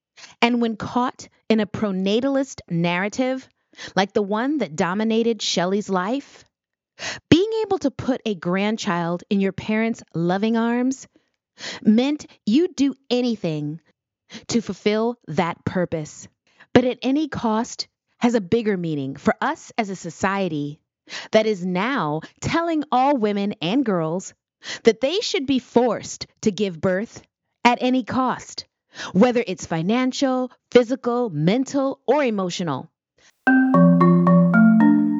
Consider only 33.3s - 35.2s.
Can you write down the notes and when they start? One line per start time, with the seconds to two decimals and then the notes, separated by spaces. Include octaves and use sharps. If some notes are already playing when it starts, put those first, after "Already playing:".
33.47 C4
33.74 F3
34.01 F3 F4
34.27 F3
34.54 A3
34.80 D4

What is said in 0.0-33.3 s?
And when caught in a pronatalist narrative, like the one that dominated Shele's life, being able to put a grandchild in your parents' loving arms meant you'd do anything to fulfill that purpose. But at any cost has a bigger meaning for us as a society that is now telling all women and girls that they should be forced to give birth at any cost whether it's financial, physical, mental, or emotional.